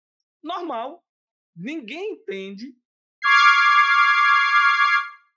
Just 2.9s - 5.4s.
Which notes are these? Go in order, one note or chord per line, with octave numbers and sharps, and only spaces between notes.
C#6 D6 F6 G#6 C7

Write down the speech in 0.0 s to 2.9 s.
Normal. Ninguém entende